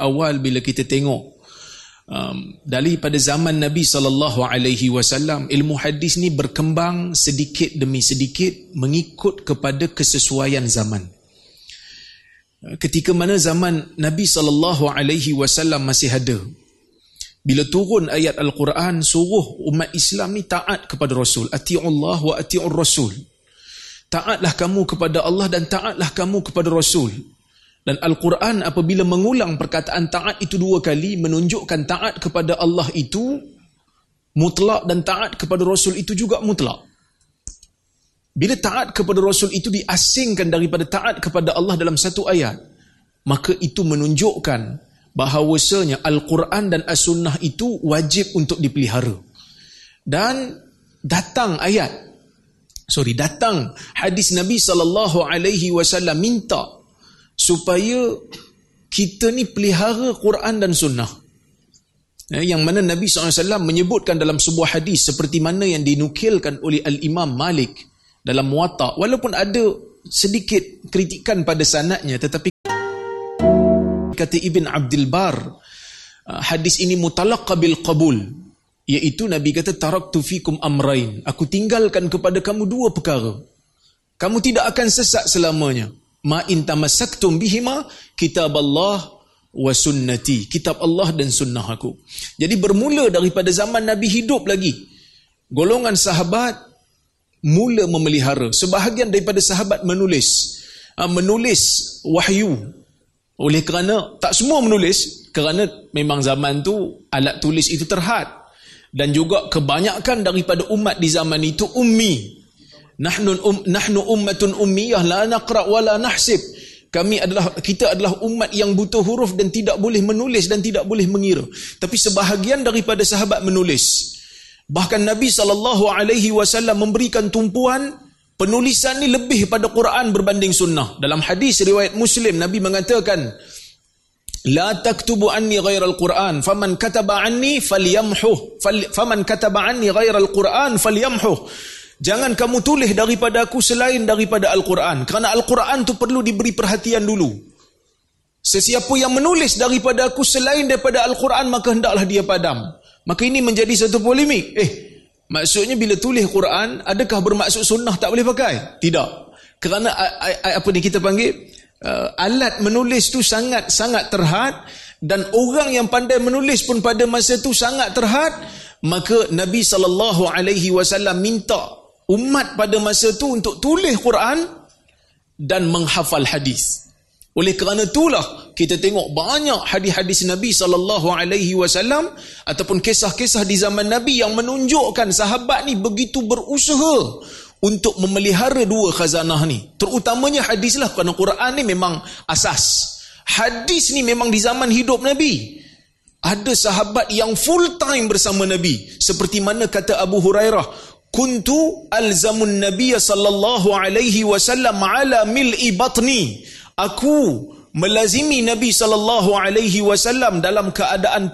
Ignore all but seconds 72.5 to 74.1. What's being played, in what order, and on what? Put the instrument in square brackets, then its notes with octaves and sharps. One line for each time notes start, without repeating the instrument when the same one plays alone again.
[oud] G4 A#4
[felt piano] D#2 F#3 [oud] E4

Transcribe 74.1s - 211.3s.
kata Ibn Abdul Bar uh, hadis ini mutalaqqa bil qabul. Iaitu nabi kata taraktu fikum amrain aku tinggalkan kepada kamu dua perkara. Kamu tidak akan sesat selamanya. Ma in tamassaktum bihima kitab Allah wa sunnati. Kitab Allah dan sunnah aku. Jadi bermula daripada zaman nabi hidup lagi. Golongan sahabat mula memelihara. Sebahagian daripada sahabat menulis uh, menulis wahyu. Oleh kerana tak semua menulis kerana memang zaman tu alat tulis itu terhad. Dan juga kebanyakan daripada umat di zaman itu ummi. Nahnu um, nahnu ummatun ummiyah la naqra wa la nahsib. Kami adalah kita adalah umat yang butuh huruf dan tidak boleh menulis dan tidak boleh mengira tapi sebahagian daripada sahabat menulis bahkan Nabi saw memberikan tumpuan penulisan ni lebih pada Quran berbanding sunnah dalam hadis riwayat Muslim Nabi mengatakan la taktubu anni ghairal Quran faman kataba anni falyamhu faman kataba anni ghairal Quran falyamhu Jangan kamu tulis daripada aku selain daripada Al-Quran. Kerana Al-Quran tu perlu diberi perhatian dulu. Sesiapa yang menulis daripada aku selain daripada Al-Quran, maka hendaklah dia padam. Maka ini menjadi satu polemik. Eh, maksudnya bila tulis Quran, adakah bermaksud sunnah tak boleh pakai? Tidak. Kerana apa ni kita panggil? Uh, alat menulis tu sangat sangat terhad dan orang yang pandai menulis pun pada masa tu sangat terhad maka Nabi sallallahu alaihi wasallam minta umat pada masa tu untuk tulis Quran dan menghafal hadis. Oleh kerana itulah kita tengok banyak hadis-hadis Nabi sallallahu alaihi wasallam ataupun kisah-kisah di zaman Nabi yang menunjukkan sahabat ni begitu berusaha untuk memelihara dua khazanah ni. Terutamanya hadislah kerana Quran ni memang asas. Hadis ni memang di zaman hidup Nabi. Ada sahabat yang full time bersama Nabi. Seperti mana kata Abu Hurairah, kuntu alzamun nabiy sallallahu alaihi wasallam ala mil'i batni aku melazimi nabi sallallahu alaihi wasallam dalam keadaan